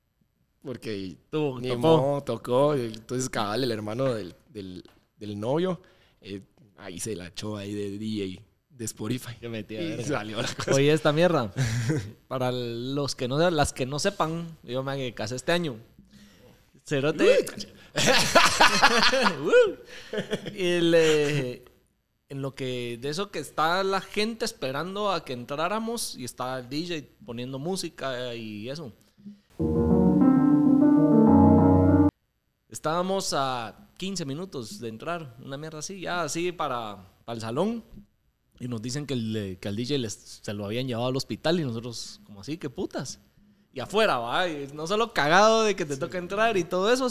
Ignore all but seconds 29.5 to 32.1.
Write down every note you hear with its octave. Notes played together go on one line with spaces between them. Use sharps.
D#2
D#2
F#3
D3
C4
D3
D3
C4
D4
D#3
A3
F#2
D#3
F#2
D#3
D4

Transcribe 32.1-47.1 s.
Estábamos a 15 minutos de entrar, una mierda así, ya así para, para el salón. Y nos dicen que, el, eh, que al DJ les, se lo habían llevado al hospital y nosotros, como así, qué putas. Y afuera, va, y no solo cagado de que te toca entrar y todo eso,